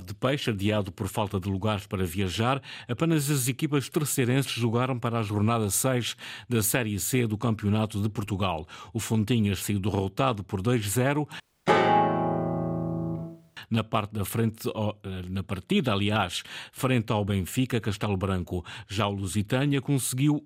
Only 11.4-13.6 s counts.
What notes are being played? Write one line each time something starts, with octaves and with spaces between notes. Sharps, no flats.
E2 A2 F#3 G#3 A3 C4